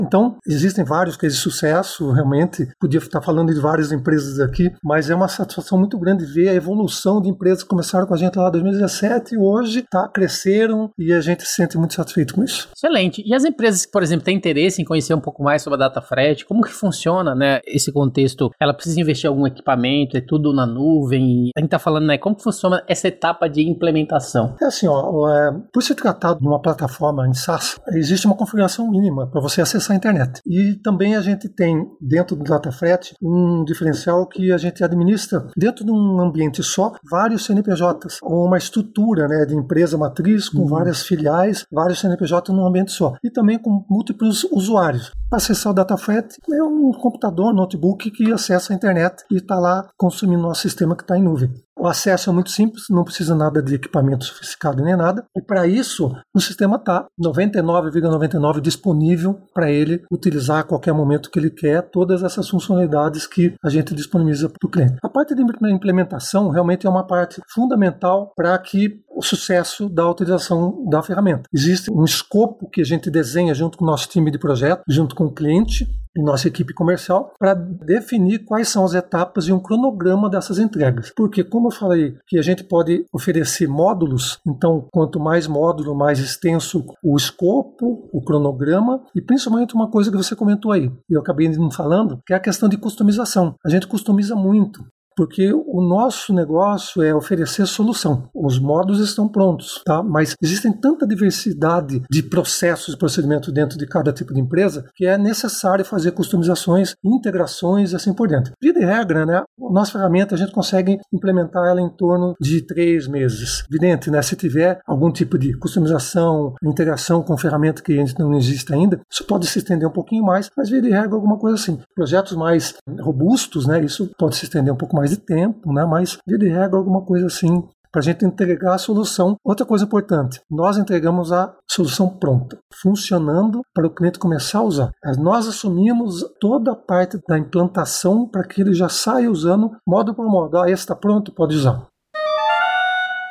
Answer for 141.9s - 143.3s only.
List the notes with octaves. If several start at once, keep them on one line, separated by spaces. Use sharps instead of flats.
D#5
D6
A5
F5
F#5